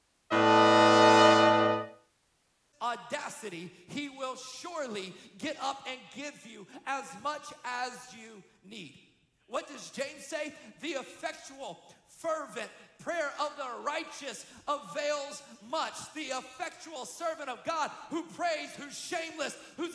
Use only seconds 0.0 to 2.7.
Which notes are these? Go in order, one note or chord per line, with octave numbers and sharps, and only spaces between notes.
A2 B3 A4 B4 D5 D#5